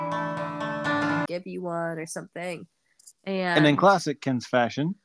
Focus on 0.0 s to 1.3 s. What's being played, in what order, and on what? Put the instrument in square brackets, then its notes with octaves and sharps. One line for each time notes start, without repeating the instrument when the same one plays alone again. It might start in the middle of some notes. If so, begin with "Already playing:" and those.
Already playing: [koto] D3 E3 E4
A3
D3
A3
A2 D3 D4
F3 F4
E3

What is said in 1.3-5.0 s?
give you one or something. And, And in classic Kenz fashion,